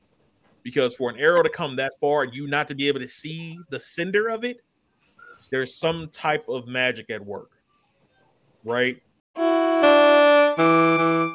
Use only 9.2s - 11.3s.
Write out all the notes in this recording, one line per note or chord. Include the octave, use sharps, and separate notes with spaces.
E4 F#4
D4
E3 D6
E3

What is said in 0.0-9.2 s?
because for an arrow to come that far and you not to be able to see the cinder of it, there's some type of magic at work, right?